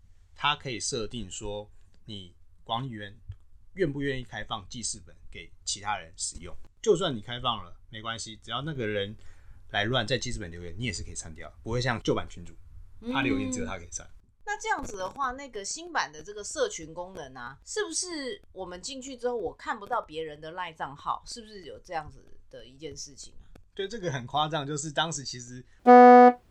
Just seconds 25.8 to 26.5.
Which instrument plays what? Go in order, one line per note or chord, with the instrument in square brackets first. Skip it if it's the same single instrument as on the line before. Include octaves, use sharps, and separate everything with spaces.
[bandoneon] B3